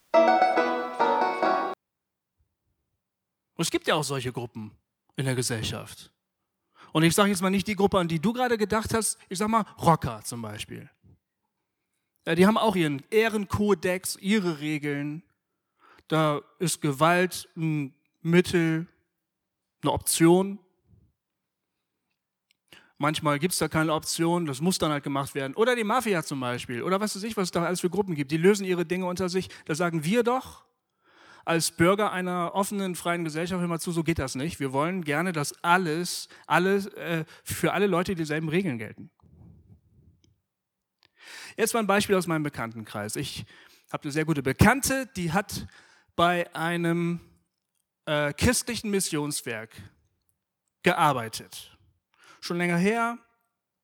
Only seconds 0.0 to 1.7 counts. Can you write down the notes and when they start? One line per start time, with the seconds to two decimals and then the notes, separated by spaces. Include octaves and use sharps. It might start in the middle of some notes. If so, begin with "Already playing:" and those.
0.14 A#3 E4 E5
0.28 F#5
0.42 F#5
0.56 E3 B3 E4 B4
1.00 F#3 B3 D4 A#4
1.21 F#4
1.43 E3 G3 C#4 F#4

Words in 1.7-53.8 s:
Und es gibt ja auch solche Gruppen in der Gesellschaft. Und ich sage jetzt mal nicht die Gruppe, an die du gerade gedacht hast, ich sage mal Rocker zum Beispiel. Ja, die haben auch ihren Ehrenkodex, ihre Regeln. Da ist Gewalt ein Mittel, eine Option. Manchmal gibt es da keine Option, das muss dann halt gemacht werden. Oder die Mafia zum Beispiel. Oder was weiß ich, was es da alles für Gruppen gibt. Die lösen ihre Dinge unter sich. Da sagen wir doch als Bürger einer offenen, freien Gesellschaft immer zu, so geht das nicht. Wir wollen gerne, dass alles, alles äh, für alle Leute dieselben Regeln gelten. Jetzt mal ein Beispiel aus meinem Bekanntenkreis. Ich habe eine sehr gute Bekannte, die hat bei einem äh, christlichen Missionswerk gearbeitet. Schon länger her,